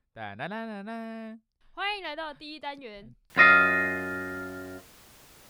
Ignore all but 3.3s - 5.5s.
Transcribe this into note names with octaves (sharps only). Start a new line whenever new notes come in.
F#2 F4 D#5 F5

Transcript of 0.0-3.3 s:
哒啦啦啦啦。欢迎来到第一单元。